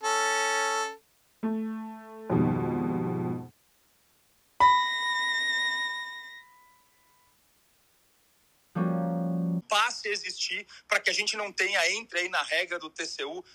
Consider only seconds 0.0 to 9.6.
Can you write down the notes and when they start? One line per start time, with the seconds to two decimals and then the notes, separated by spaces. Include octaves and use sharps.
0.03 C#4 A4
1.43 A3
2.30 F2 G#2 B2 D#3 G3
4.60 B5 A#6
8.75 F3 G3 A#3 C#4 F#4